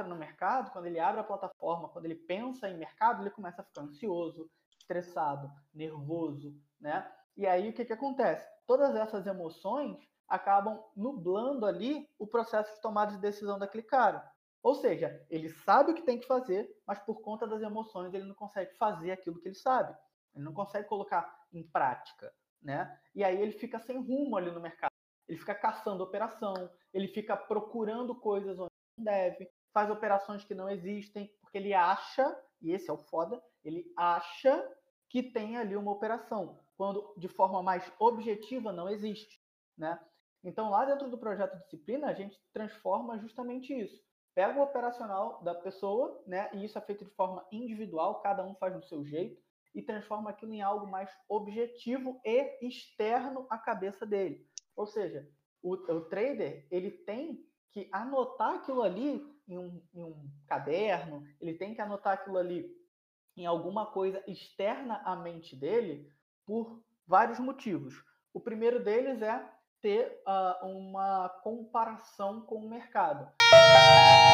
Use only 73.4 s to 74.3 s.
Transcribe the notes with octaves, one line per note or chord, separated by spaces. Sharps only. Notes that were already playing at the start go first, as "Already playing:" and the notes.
Already playing: A#4
E5
G5
G#5